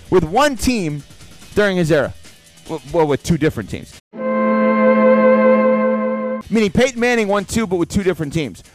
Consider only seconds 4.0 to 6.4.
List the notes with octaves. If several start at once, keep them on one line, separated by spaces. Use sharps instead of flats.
A3 C5